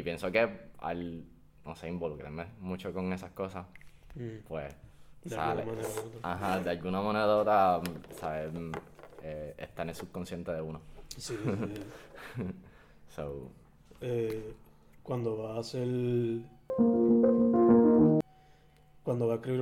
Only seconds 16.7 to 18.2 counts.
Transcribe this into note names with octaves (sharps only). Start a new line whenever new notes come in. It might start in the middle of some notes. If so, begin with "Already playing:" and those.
Already playing: C5
A#3
F4
A#3
C5
A#3
F4
A#3
D#4
D#3